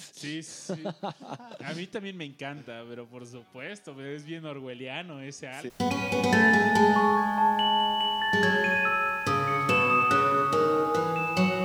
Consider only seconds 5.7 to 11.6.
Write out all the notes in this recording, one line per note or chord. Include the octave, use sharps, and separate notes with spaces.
B3
C#4 D#7
B3 G#5
B3
A3 A6
G#3 G#5
G#3 A5
C#6
G#6
A5
F#7
F#7
F#7
A6
G#3
F#3 G#6
D#7
E6
E6
C#3 D#6
C#7
B2 E7
D#6
C#3 F#6
F#6
D#3 G#5
G#5
E3 F#6
E7
F#3 C#7